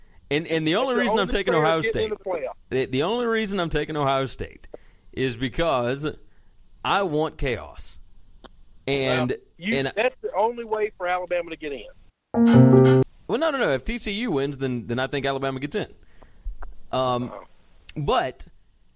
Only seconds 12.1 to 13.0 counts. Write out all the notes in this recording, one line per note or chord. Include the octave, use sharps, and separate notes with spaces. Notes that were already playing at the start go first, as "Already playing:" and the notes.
A#3
C3
G4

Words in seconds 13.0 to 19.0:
Well, no, no, no. If TCU wins, then then I think Alabama gets in. Um, but